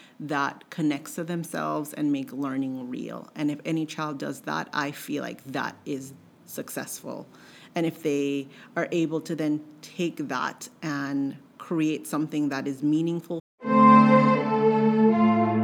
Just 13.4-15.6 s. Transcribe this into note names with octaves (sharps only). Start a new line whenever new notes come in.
D3 A3 C4 C5
A3 A4
A2 A3 F4